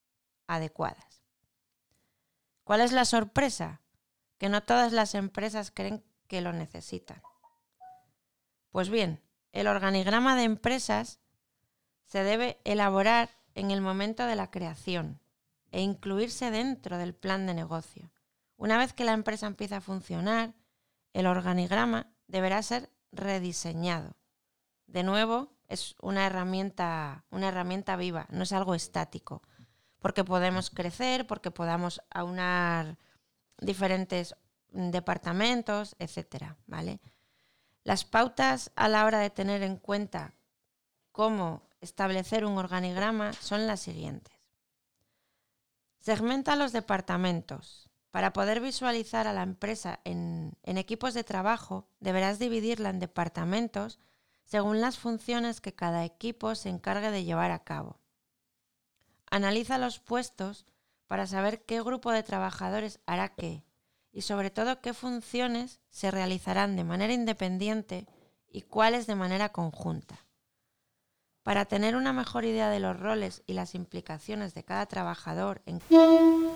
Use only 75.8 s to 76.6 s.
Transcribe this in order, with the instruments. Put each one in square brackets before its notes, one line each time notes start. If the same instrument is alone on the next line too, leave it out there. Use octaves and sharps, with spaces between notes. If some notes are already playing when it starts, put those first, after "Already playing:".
[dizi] E4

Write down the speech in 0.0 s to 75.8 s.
adecuadas. ¿Cuál es la sorpresa? Que no todas las empresas creen que lo necesitan. Pues bien, el organigrama de empresas se debe elaborar en el momento de la creación e incluirse dentro del plan de negocio. Una vez que la empresa empieza a funcionar, el organigrama deberá ser rediseñado. De nuevo, es una herramienta, una herramienta viva, no es algo estático. Porque podemos crecer, porque podamos aunar diferentes departamentos, etcétera, ¿vale? Las pautas a la hora de tener en cuenta cómo establecer un organigrama son las siguientes. Segmenta los departamentos. Para poder visualizar a la empresa en, equipos de trabajo, deberás dividirla en departamentos según las funciones que cada equipo se encargue de llevar a cabo. Analiza los puestos para saber qué grupo de trabajadores hará qué y sobre todo qué funciones se realizarán de manera independiente y cuáles de manera conjunta. Para tener una mejor idea de los roles y las implicaciones de cada trabajador en